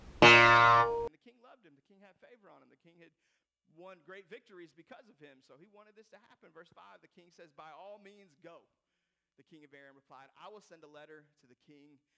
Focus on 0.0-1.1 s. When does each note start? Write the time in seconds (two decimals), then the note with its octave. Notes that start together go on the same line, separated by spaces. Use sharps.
0.22 A#2